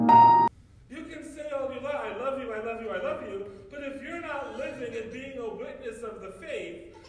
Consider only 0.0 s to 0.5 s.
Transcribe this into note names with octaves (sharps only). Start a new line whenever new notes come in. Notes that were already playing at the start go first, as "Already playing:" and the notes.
Already playing: A#2 A#3 D#4
A#5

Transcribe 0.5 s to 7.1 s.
You can say all you like, I love you, I love you, I love you, but if you're not living and being a witness of the faith